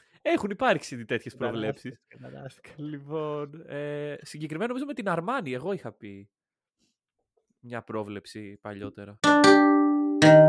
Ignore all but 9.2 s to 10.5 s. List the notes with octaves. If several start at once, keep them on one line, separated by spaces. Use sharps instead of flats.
D4
G4
D#3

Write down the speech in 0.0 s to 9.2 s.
Έχουν υπάρξει ήδη τέτοιες προβλέψεις. Καταράστηκα. Λοιπόν, ε, συγκεκριμένα νομίζω με την Αρμάνι, εγώ είχα πει μια πρόβλεψη παλιότερα.